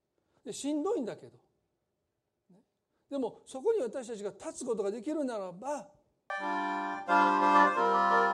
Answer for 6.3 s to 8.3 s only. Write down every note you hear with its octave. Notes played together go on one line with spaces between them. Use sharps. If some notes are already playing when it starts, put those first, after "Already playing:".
Already playing: D5 G5
G3 D4 F4
G3 D4 F4 C5 F5
G4 C5
G4 C5
D5
C5
G3 C4 F4 A#4
G4
A#4 D5